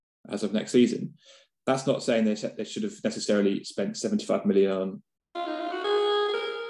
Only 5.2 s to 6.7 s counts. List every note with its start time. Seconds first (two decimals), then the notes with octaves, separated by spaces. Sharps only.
5.35 F4
5.47 D#4
5.60 F4
5.72 F#4
5.84 G#4
6.29 G#4
6.34 A#4